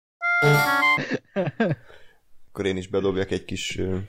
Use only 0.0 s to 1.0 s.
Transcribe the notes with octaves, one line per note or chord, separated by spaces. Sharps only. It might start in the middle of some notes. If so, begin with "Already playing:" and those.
F5
D3 G#3
D4 F#4
C#4
C6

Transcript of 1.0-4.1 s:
Akkor én is bedobjak egy kis